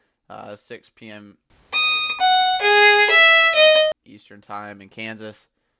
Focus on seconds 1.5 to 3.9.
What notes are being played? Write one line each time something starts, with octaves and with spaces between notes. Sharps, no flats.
D#6
F#5
G#4
E5
D#5